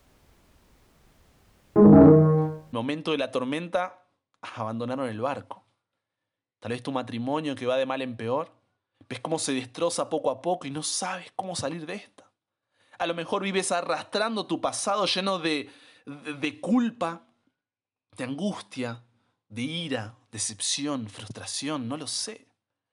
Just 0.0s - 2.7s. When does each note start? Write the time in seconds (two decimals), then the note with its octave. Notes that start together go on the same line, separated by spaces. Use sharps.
1.76 G#3
1.84 D#3
1.92 F#2
2.00 D#3